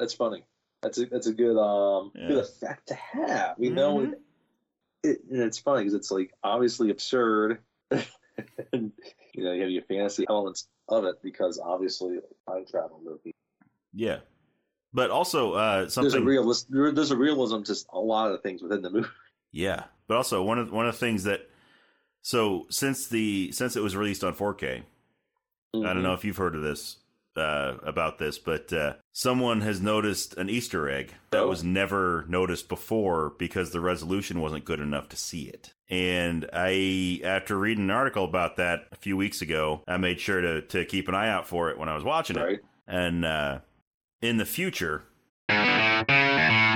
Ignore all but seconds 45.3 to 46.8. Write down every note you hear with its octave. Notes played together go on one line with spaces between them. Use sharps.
G#2
D3 B3
A2
C#3
D#2
A2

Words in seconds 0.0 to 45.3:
That's funny. That's a that's a good um Yeah. good effect to have. We know, Mhm. it, it, and it's funny because it's like obviously absurd, and you know you have your fantasy elements of it because obviously time travel movie. yeah but also uh There's a something realist. There's a realism to a lot of the things within the movie. Yeah, but also one of one of the things that so since the since it was released on 4K, I don't know if you've heard of this uh, about this, but uh, someone has noticed an Easter egg that Oh. was never noticed before because the resolution wasn't good enough to see it. And I, after reading an article about that a few weeks ago, I made sure to to keep an eye out for it when I was watching it. Right. And uh, in the future,